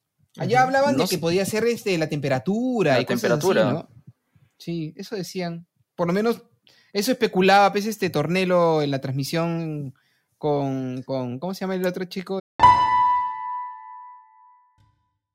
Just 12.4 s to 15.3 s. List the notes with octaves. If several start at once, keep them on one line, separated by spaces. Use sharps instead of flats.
A5 B5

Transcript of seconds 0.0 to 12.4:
Allá hablaban de que podía ser este, la temperatura la y temperatura. Cosas así, ¿no? Sí, eso decían. Por lo menos eso especulaba, pues, este Tornelo en la transmisión con, con ¿cómo se llama el otro chico?